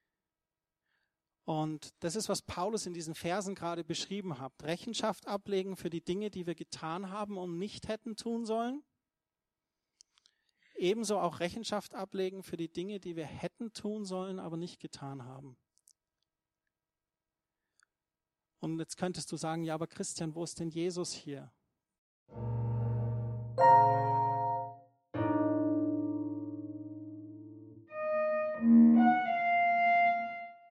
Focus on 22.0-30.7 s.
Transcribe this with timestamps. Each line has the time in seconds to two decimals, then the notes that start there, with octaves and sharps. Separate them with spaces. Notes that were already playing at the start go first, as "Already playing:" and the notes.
22.30 C#2 A#2
23.58 A#2 C#3 C5 F5 A#5
25.14 A2 D4 D#4
27.93 D#5
28.60 D#2
28.98 F#5
29.31 F5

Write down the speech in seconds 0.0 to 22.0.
Und das ist, was Paulus in diesen Versen gerade beschrieben hat. Rechenschaft ablegen für die Dinge, die wir getan haben und nicht hätten tun sollen. Ebenso auch Rechenschaft ablegen für die Dinge, die wir hätten tun sollen, aber nicht getan haben. Und jetzt könntest du sagen, ja, aber Christian, wo ist denn Jesus hier?